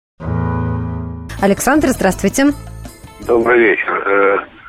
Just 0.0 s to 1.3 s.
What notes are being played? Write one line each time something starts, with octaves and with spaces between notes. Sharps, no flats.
E2 A2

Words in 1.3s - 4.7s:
Александр, здравствуйте. Добрый вечер.